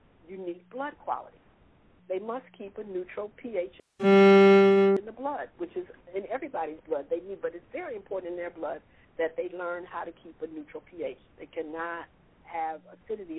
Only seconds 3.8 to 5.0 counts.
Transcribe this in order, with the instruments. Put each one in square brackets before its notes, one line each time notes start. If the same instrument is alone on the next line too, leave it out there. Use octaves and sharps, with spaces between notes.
[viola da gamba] G3